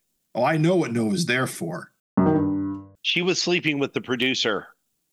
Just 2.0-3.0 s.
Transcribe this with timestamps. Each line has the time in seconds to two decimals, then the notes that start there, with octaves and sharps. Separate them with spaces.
2.17 F#2
2.26 D#3
2.34 G2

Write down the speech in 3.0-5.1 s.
She was sleeping with the producer.